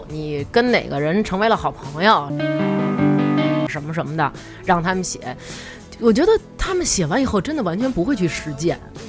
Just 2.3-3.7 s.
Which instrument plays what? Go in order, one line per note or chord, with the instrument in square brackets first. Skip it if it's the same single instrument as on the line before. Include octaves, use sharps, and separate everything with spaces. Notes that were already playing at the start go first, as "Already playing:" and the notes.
Already playing: [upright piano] D3 D4
[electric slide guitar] D#4
G3
B3
[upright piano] D3 D4 [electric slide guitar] G3
[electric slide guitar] B3
D#4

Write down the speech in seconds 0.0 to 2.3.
你跟哪个人成为了好朋友？